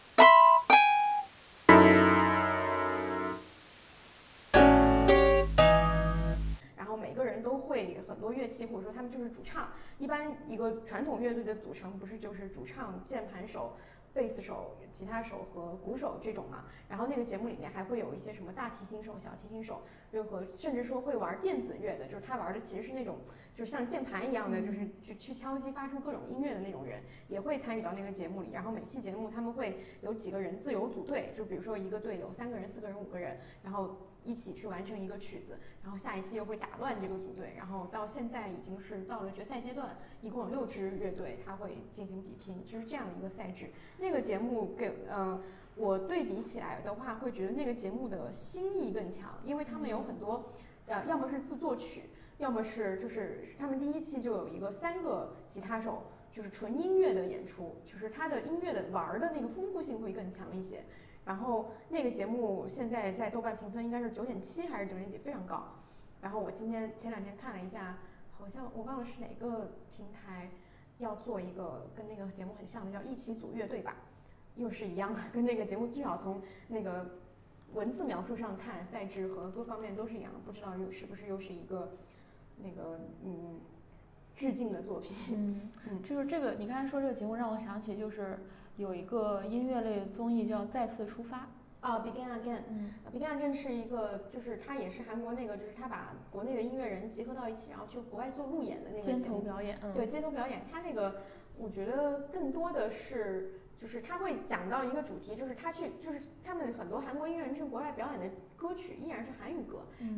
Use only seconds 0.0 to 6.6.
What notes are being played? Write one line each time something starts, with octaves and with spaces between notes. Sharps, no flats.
E5 B5 C6
G5 G#5
F#2 D#4 E4 A4 B5 B6
G#1 A2 C#4 F#4 D5
G4 C#5
E3 D#4 D#5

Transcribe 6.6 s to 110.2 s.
然后每个人都会很多乐器，或者说他们就是主唱。一般一个传统乐队的组成不是就是主唱、键盘手、贝斯手、吉他手和鼓手这种嘛？然后那个节目里面还会有一些什么大提琴手、小提琴手，任何甚至说会玩电子乐的，就是他玩的其实是那种就是像键盘一样的，就是去去敲击发出各种音乐的那种人，也会参与到那个节目里。然后每期节目他们会有几个人自由组队，就比如说一个队有三个人、四个人、五个人，然后一起去完成一个曲子，然后下一期又会打乱这个组队，然后到现在已经是到了决赛阶段，一共有六支乐队，它会进行比拼，就是这样的一个赛制。那个节目给呃，我对比起来的话，会觉得那个节目的新意更强，因为他们有很多呃，要么是自作曲，要么是就是他们第一期就有一个三个吉他手。就是纯音乐的演出，就是它的音乐的玩的那个丰富性会更强一些。然后那个节目现在在豆瓣评分应该是九点七还是九点几，非常高。然后我今天前两天看了一下，好像我忘了是哪个平台要做一个跟那个节目很像的，叫一起组乐队吧，又是一样的，跟那个节目至少从那个文字描述上看，赛制和各方面都是一样的，不知道又是不是又是一个那个嗯致敬的作品。嗯嗯就是这个，你刚才说这个节目让我想起，就是有一个音乐类综艺叫《再次出发》。啊，Begin Again。嗯 Begin Again 是一个，就是它也是韩国那个，就是他把国内的音乐人集合到一起，然后去国外做路演的那个街。头表演，嗯，对，街头表演，它那个我觉得更多的是，就是他会讲到一个主题，就是他去，就是他们很多韩国音乐人去国外表演的歌曲依然是韩语歌，嗯。